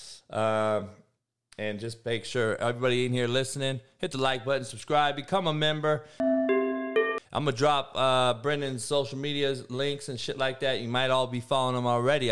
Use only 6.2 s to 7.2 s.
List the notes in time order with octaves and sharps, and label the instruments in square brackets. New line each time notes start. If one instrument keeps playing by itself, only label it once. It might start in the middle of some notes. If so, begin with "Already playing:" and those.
Already playing: [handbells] C4 E5
G4
A4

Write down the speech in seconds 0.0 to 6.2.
Um, and just make sure everybody in here listening, hit the like button, subscribe, become a member.